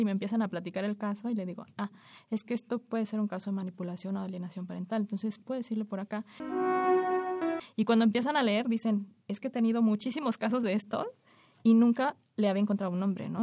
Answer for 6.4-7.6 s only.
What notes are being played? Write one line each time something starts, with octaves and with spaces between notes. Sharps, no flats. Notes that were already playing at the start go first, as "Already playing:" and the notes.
Already playing: C4 D#4
F#4
E4